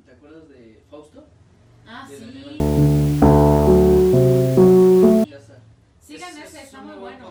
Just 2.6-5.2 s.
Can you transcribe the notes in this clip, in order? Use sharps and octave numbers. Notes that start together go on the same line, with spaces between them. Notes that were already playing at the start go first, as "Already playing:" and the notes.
Already playing: D2
D3
D2
F#3
C3
F#3
A3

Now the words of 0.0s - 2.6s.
¿Te acuerdas de Fausto? Ah, de Damián sí.